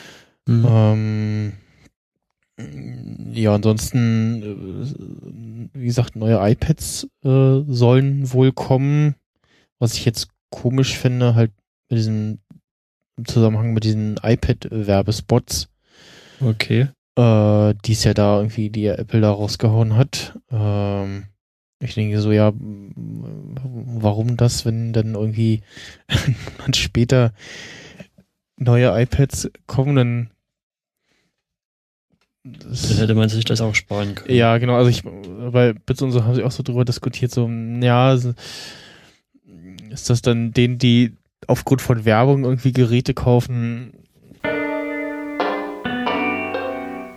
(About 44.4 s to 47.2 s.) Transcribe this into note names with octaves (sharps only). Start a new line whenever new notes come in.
D4 A4 A#4 D#5
F3 G3 G#3 B5
B3 A6
F#2 D3 B3 F#4 G4 A#5 B5 D6
C5